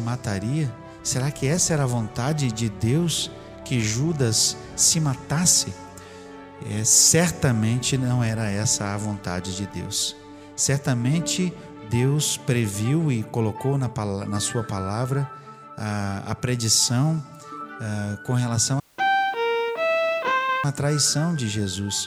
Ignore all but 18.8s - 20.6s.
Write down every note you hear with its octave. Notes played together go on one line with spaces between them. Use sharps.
G5
A#4
E5
C5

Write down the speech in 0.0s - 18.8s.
mataria? Será que essa era a vontade de Deus que Judas se matasse? É, certamente não era essa a vontade de Deus. Certamente Deus previu e colocou na, na sua palavra a, a predição uh, com relação